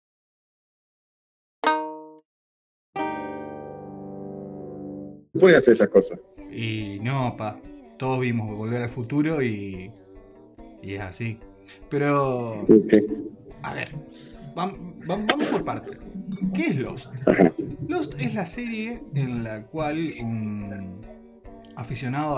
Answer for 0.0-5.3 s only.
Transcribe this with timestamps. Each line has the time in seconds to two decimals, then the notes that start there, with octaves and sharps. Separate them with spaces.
1.64 D#3 D#4
2.96 D2 G2 D#4 G4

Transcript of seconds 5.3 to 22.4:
puede hacer esas cosas Y no, pa. Todos vimos volver al futuro y. Y es así. Pero. A ver. vam- vam- vamos por partes. ¿Qué es Lost? Lost es la serie en la cual un aficionado